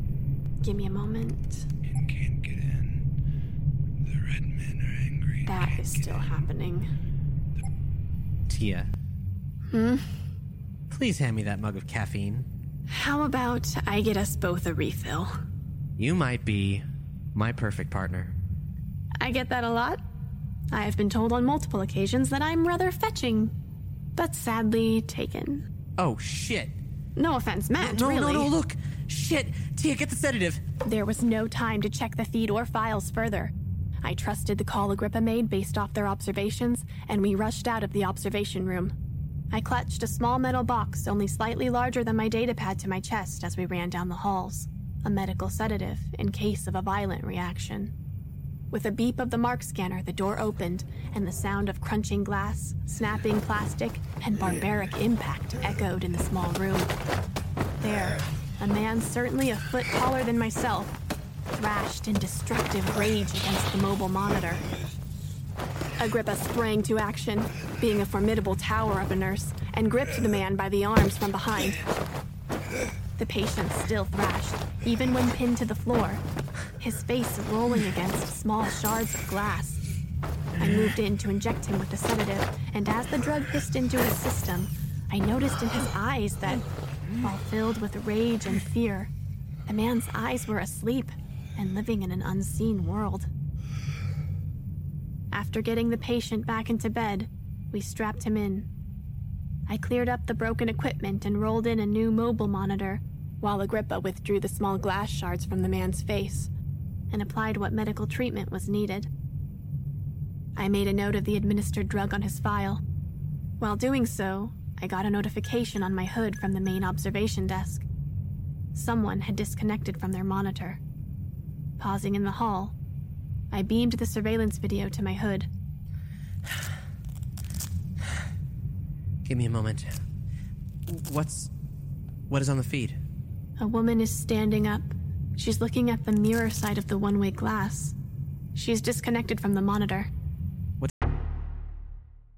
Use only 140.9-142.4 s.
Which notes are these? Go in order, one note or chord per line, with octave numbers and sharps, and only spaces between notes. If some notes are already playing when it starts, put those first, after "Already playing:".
D1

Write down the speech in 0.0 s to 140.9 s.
Give me a moment. It can't get in. The red men are angry. That is still happening. Tia, Hmm? please hand me that mug of caffeine. How about I get us both a refill? You might be my perfect partner. I get that a lot. I have been told on multiple occasions that I'm rather fetching, but sadly taken. Oh, shit. No offense meant, No, no, really. no, look. Shit. Tia, get the sedative. There was no time to check the feed or files further. I trusted the call Agrippa made based off their observations, and we rushed out of the observation room. I clutched a small metal box only slightly larger than my datapad to my chest as we ran down the halls. A medical sedative in case of a violent reaction. With a beep of the mark scanner, the door opened, and the sound of crunching glass, snapping plastic, and barbaric impact echoed in the small room. There, a man certainly a foot taller than myself, thrashed in destructive rage against the mobile monitor. Agrippa sprang to action, being a formidable tower of a nurse, and gripped the man by the arms from behind. The patient still thrashed, even when pinned to the floor, his face rolling against small shards of glass. I moved in to inject him with the sedative, and as the drug hissed into his system, I noticed in his eyes that, while filled with rage and fear, the man's eyes were asleep and living in an unseen world. After getting the patient back into bed, we strapped him in. I cleared up the broken equipment and rolled in a new mobile monitor, while Agrippa withdrew the small glass shards from the man's face and applied what medical treatment was needed. I made a note of the administered drug on his file. While doing so, I got a notification on my hood from the main observation desk. Someone had disconnected from their monitor. Pausing in the hall, I beamed the surveillance video to my hood. Give me a moment. What's. What is on the feed? A woman is standing up. She's looking at the mirror side of the one way glass. She's disconnected from the monitor. What